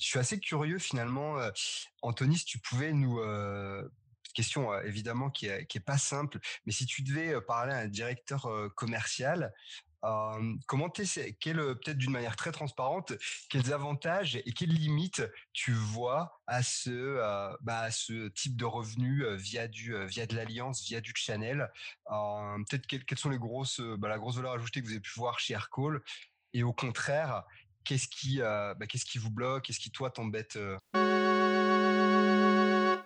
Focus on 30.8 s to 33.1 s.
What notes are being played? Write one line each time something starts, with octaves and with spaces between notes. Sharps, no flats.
G#3 F#4 C#5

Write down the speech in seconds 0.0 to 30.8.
suis assez curieux finalement, Anthony, si tu pouvais nous question évidemment qui est, qui est pas simple, mais si tu devais parler à un directeur commercial, euh, comment quel, peut-être d'une manière très transparente, quels avantages et quelles limites tu vois à ce, euh, bah, ce type de revenu euh, via du via de l'alliance, via du channel? Peut-être quelles, sont les grosses, bah, la grosse valeur ajoutée que vous avez pu voir chez Aircall? Et au contraire, qu'est-ce qui, bah, qu'est-ce qui vous bloque, qu'est-ce qui toi t'embête